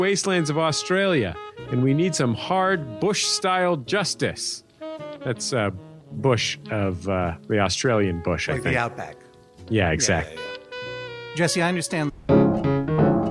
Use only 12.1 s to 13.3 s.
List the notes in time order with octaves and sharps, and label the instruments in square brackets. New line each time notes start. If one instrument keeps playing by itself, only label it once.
[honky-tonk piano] A1 G#2 F3 G#3 C#4 [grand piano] C#3
[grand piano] C#3
D#3
[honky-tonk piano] A1 G#2 F3 G#3 C#4 [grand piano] D3